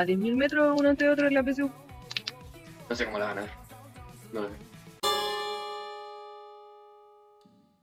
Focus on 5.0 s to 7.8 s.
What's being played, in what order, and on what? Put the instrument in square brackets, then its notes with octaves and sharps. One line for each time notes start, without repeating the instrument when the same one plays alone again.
[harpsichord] G#4 D5 C6